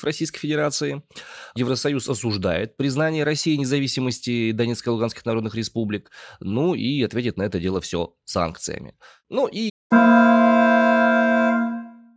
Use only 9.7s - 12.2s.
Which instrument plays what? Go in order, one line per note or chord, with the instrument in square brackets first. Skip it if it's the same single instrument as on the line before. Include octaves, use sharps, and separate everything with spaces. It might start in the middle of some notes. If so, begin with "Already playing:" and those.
[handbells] A#3 [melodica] E4 C5 F5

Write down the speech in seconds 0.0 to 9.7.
Российской Федерации. Евросоюз осуждает признание России независимости Донецкой и Луганских народных республик. Ну и ответит на это дело все санкциями. Ну и